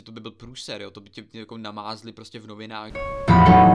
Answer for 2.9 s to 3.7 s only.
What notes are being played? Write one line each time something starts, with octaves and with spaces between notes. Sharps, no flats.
C#5
A1 E2 F3 B3 B5
F#3 D#4 A4 C#5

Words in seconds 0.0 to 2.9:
to by byl průser, jo, to by tě jako namázli prostě v novinách,